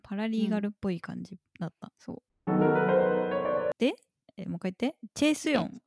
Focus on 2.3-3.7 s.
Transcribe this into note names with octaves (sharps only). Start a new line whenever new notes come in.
D#3 F#3 B3 A4
A#4
B4
C5
C#5
D5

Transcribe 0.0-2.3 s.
パラリーガルっぽい感じだった、そう。